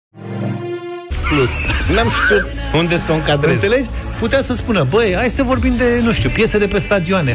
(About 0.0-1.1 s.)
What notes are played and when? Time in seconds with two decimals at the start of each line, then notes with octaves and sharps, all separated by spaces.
0.11 A2 C3 D#3 G3 F4
0.51 F4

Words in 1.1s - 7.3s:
plus. N-am știut unde să o încadrez. Înțelegi? Putea să spună, băi, hai să vorbim de, nu știu, piese de pe stadioane.